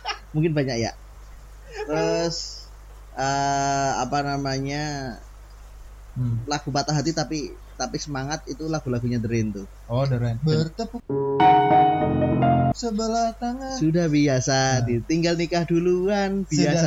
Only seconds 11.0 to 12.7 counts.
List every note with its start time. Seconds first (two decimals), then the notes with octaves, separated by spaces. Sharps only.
11.09 C#3
11.40 D#3 F#5 A#5
11.70 D#3 D#5 F#5
12.01 F1 D#5
12.21 D#5
12.31 F1
12.42 F5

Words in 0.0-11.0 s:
mungkin banyak ya. Terus eh apa namanya? Hmm. Lagu patah hati tapi tapi semangat itu lagu-lagunya The Rain tuh. oh The Rain bertepuk